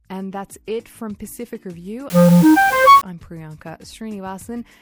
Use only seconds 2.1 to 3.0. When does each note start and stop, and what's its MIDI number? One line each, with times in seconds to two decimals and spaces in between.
2.13 2.27 53
2.29 2.40 53
2.43 2.54 63
2.55 2.66 79
2.71 2.85 72
2.85 2.96 85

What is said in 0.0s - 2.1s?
And that's it from Pacific Review.